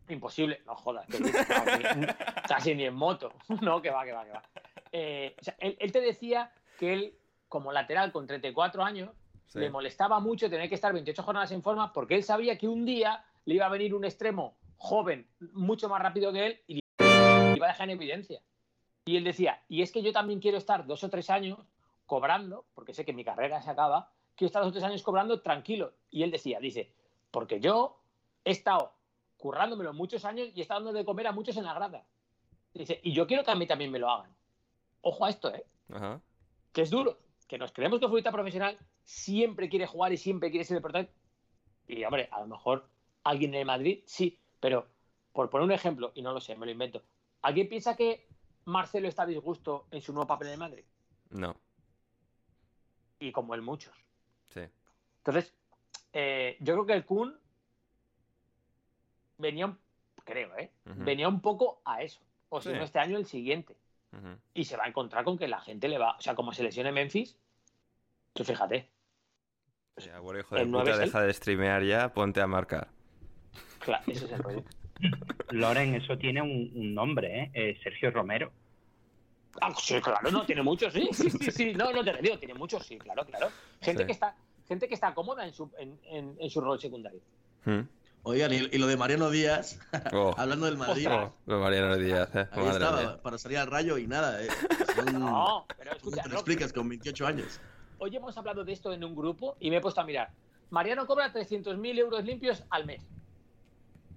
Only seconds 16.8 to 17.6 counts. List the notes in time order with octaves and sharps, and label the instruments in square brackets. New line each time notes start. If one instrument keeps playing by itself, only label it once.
[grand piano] A#2 G3 A#3 D4 [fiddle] D5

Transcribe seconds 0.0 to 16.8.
Imposible, no jodas. que- no, ni- casi ni en moto. No, que va, que va, que va. Eh, o sea, él, él te decía que él, como lateral con 34 años, Sí. le molestaba mucho tener que estar 28 jornadas en forma porque él sabía que un día le iba a venir un extremo joven, mucho más rápido que él, y le